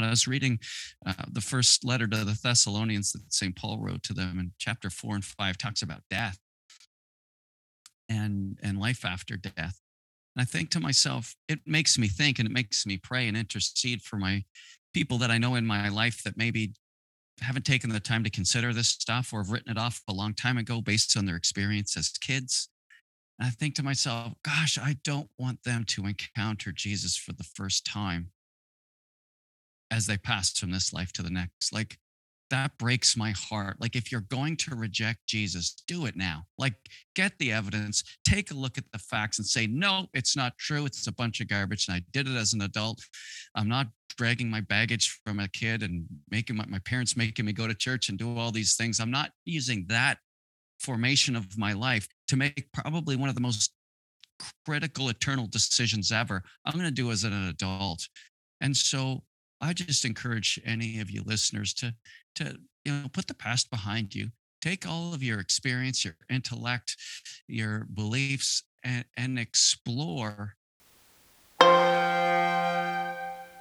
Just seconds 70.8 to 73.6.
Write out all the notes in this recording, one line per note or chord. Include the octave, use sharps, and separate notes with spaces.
F3 C5 G5